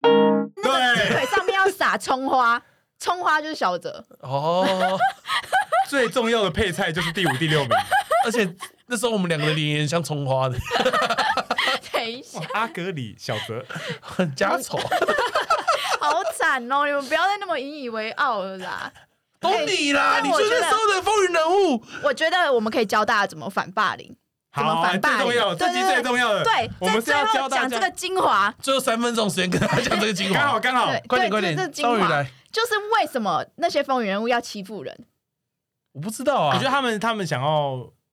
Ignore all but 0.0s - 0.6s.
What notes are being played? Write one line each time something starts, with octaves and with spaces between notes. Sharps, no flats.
D#3 G#3 C#4 A#4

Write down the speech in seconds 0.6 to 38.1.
那个对鸡腿上面要撒葱花，葱花就是小泽。哦，最重要的配菜就是第五、第六名。而且那时候我们两个的脸也像葱花的，等一下，阿格里、小泽，很家丑。好惨哦！你们不要再那么引以为傲了啦。懂你啦，哎你就是那时候的风云人物。我觉得我们可以教大家怎么反霸凌，怎么好，反霸凌。最重要，这集对对最重要的，对，我们是要教讲这个。精华。最后三分钟时间跟大家讲这个精华，刚好刚好，快点快点对这是，精华张宇来。就是为什么那些风云人物要欺负人？我不知道啊我觉得，他们他们想要